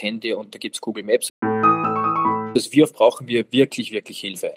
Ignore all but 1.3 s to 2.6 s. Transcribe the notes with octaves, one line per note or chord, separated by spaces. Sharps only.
A2
E3 D#6
A2 E6
C#6
E3 D#6
C#6
A2 B5